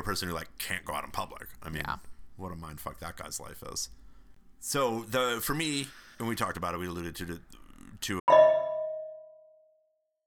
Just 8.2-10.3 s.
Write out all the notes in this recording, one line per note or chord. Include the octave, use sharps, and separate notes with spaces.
D#5 E5 B5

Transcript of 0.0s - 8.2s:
person who like can't go out in public, I mean, Yeah. what a mind fuck that guy's life is. So the for me, and we talked about it, we alluded to to